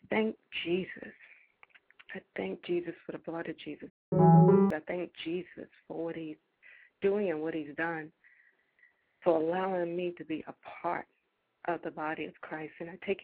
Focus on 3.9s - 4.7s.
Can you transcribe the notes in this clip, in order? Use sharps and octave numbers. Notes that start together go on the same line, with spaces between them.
F#3
E3
F#3
G3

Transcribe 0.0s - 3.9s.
thank Jesus. I thank Jesus for the blood of Jesus.